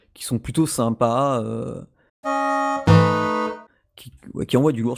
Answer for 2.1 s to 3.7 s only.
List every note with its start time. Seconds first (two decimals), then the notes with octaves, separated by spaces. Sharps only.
2.25 C#4 D#5
2.87 G#2 E3 A3 D#4 B4